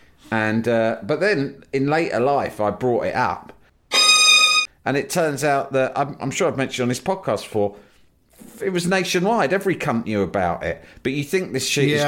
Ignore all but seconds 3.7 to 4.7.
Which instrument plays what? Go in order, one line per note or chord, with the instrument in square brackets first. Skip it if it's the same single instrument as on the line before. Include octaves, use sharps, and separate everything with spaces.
[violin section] D#6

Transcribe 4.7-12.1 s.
and it turns out that I'm, I'm sure I've mentioned on this podcast before. It was nationwide. Every cunt knew about it. But you think this shit Yeah.